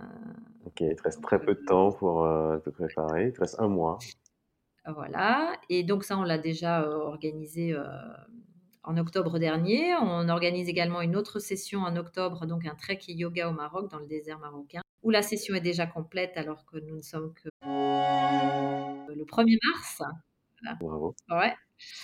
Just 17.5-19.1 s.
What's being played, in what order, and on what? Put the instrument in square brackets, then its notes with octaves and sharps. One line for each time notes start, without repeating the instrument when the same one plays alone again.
[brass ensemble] C#3 [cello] C#4 F#5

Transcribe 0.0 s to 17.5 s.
OK, il te reste donc très peu de temps pour, te préparer. Il te reste un mois. voilà et donc ça, on l'a déjà, organisé, en octobre dernier. On organise également une autre session en octobre, donc un trek yoga au Maroc, dans le désert marocain, où la session est déjà complète alors que nous ne sommes que